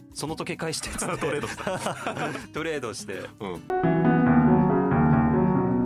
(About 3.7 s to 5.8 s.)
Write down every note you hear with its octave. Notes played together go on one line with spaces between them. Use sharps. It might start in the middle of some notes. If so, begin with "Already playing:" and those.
Already playing: F#4
E3
B3
D#2
F#3
C#3
D#2
D#2
F#3
B2